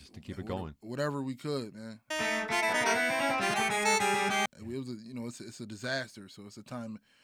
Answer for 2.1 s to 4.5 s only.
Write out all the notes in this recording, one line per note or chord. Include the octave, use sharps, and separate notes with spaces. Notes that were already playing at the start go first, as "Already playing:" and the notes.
Already playing: D#4
A3
A3 F4
E4
B3
D#4
G3 A3 A#3 E4
B3
C4
C#4
C4
G3 F4
G#3
A3 G4
G#3 G#4
A4
G3 G#4
G3
G#3 G4